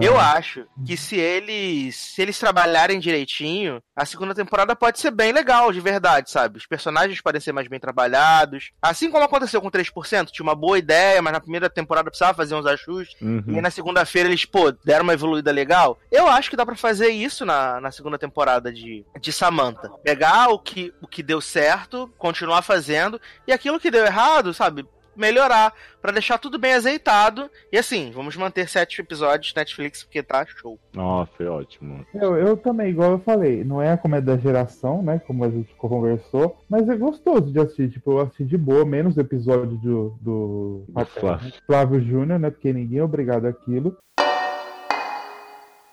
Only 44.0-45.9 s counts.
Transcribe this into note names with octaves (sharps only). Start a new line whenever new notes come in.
F#4 D5
G#4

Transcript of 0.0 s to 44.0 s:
Eu acho que se eles. Se eles trabalharem direitinho, a segunda temporada pode ser bem legal, de verdade, sabe? Os personagens podem ser mais bem trabalhados. Assim como aconteceu com 3%, tinha uma boa ideia, mas na primeira temporada precisava fazer uns ajustes. E Uhum. aí na segunda-feira eles, pô, deram uma evoluída legal. Eu acho que dá pra fazer isso na, na segunda temporada de, de Samantha. Pegar o que, o que deu certo, continuar fazendo, e aquilo que deu errado, sabe? Melhorar, pra deixar tudo bem azeitado. E assim, vamos manter sete episódios Netflix, porque tá show. Nossa, foi ótimo. Eu, eu também, igual eu falei, não é a comédia da geração, né? Como a gente conversou, mas é gostoso de assistir. Tipo, eu assisti de boa, menos o episódio do, do Do Flávio. Flávio Júnior, né? Porque ninguém é obrigado àquilo.